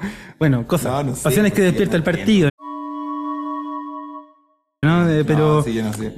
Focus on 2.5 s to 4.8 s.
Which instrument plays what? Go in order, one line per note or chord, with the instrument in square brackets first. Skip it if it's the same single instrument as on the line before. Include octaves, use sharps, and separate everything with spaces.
[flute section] D4 D#5 B5 C#6